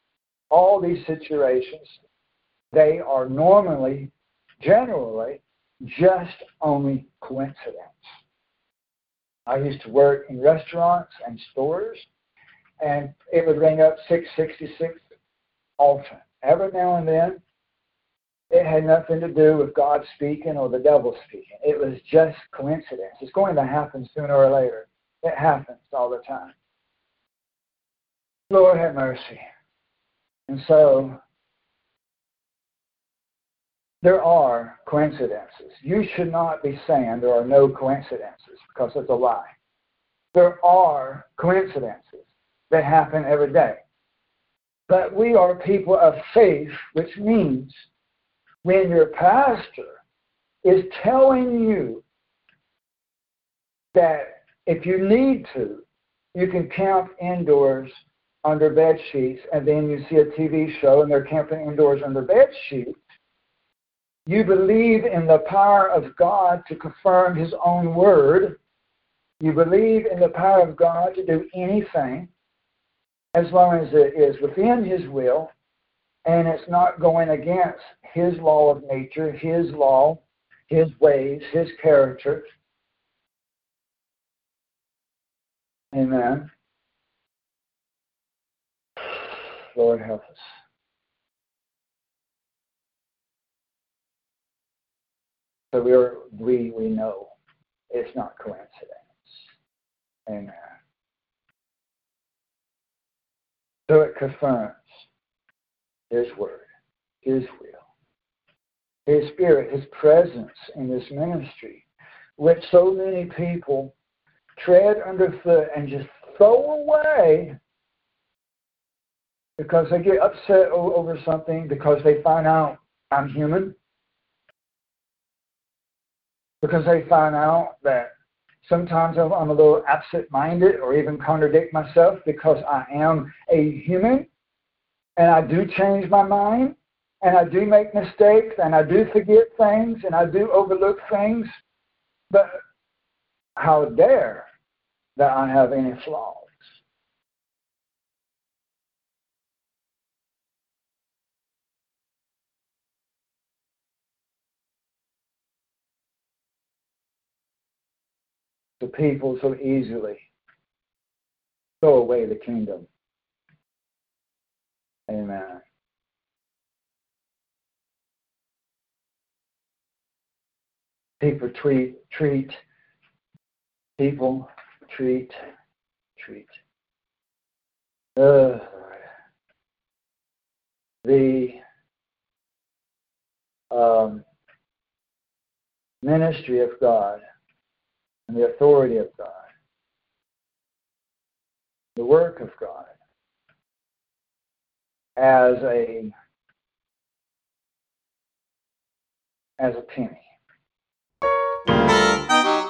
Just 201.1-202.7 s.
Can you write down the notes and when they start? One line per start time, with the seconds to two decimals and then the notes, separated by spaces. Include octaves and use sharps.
201.22 A#4 C#5 C#6
201.68 D2 C#3 G3 A#3 F4 G7
201.88 A4 A#4 B5
202.30 B3 D#4 G5 A#5 D#6
202.44 F#3 D#4 G4